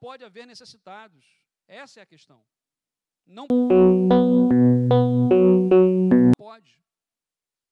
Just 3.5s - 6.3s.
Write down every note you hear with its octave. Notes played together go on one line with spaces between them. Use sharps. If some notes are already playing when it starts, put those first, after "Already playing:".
Already playing: B3
F#3
B3
B2
B3
F#3
F#3
B2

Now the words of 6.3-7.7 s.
pode.